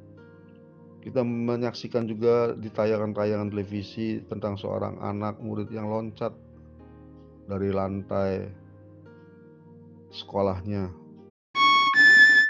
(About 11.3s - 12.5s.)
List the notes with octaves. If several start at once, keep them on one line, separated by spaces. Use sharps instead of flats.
C#6
A6